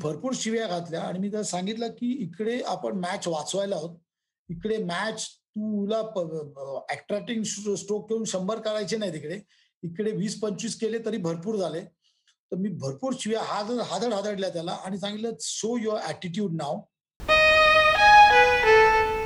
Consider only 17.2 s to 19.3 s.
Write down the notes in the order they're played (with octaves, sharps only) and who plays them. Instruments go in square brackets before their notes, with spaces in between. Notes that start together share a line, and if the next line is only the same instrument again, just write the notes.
[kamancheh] D#5
G#5
B4
A4